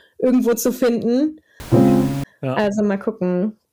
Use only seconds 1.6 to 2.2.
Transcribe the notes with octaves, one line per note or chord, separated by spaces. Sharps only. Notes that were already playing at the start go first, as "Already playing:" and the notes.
C#3 G#3 C4 F4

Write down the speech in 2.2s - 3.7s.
Ja. Also mal gucken.